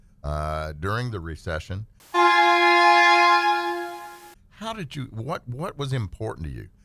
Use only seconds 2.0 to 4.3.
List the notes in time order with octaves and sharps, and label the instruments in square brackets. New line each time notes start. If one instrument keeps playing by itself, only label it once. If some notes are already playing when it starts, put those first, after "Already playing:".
[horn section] F4 G#5